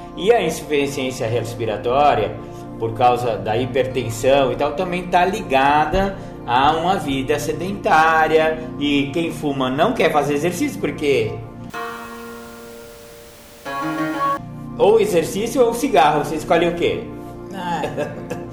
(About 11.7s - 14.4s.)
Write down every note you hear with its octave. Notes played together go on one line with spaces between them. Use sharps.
A#2 A#3
C#3 C#4
D#3 D#4
D#3 D#4
C#3 C#4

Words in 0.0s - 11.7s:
E a insuficiência respiratória, por causa da hipertensão e tal, também está ligada a uma vida sedentária. E quem fuma não quer fazer exercício, porque